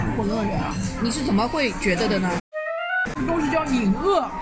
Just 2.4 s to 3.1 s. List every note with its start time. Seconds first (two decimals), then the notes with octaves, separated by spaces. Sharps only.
2.53 D#5
2.67 E5
2.78 F5
2.89 F#5